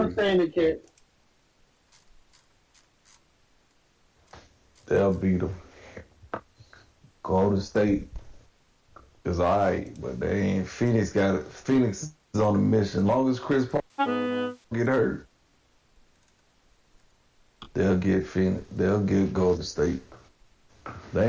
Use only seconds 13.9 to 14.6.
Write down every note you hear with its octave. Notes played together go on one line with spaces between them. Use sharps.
C#4
G#2 B3
G#2